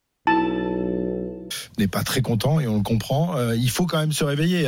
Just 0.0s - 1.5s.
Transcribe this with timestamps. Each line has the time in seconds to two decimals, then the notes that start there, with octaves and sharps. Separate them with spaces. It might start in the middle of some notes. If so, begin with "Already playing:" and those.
0.27 B1 E4 A5